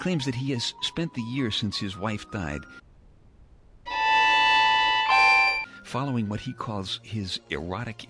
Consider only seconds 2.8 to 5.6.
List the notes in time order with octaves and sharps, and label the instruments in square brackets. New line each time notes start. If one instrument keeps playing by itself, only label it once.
[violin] A5 B5
[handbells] G5 A5 C6 [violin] D7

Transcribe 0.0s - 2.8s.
claims that he has spent the year since his wife died